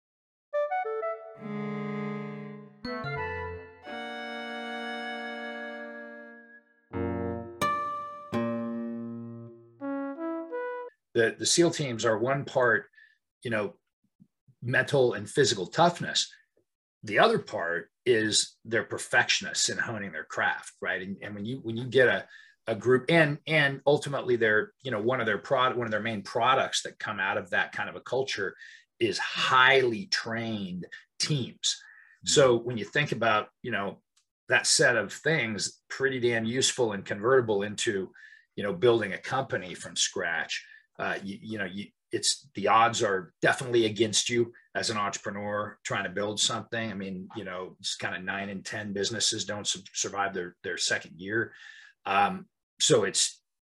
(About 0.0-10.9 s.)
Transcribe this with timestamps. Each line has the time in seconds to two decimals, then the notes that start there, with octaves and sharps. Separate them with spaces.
0.54 D5
0.71 F#5
0.85 A4
1.02 E5
1.40 D3 G#3
2.85 A3 B3 B4
3.04 C#3 A4 F5
3.16 F2 B4 A5 B5
3.86 A#3 D4 F#5 G#6
6.93 F#2 A#2
7.61 D5
8.34 A#2
9.81 C#4
10.18 E4
10.52 B4